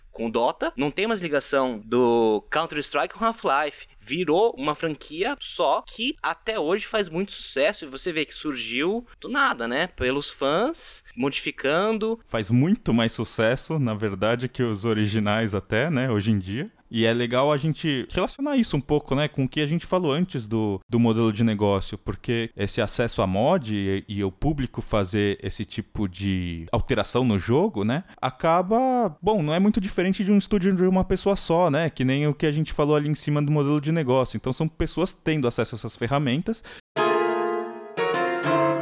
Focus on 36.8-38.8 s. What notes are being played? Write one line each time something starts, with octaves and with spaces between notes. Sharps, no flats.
A3 A#3 F4 G#4
F#3 A#4 C#5
C4 F4 C5
F#2 D3 D#3 F#3 E4 C5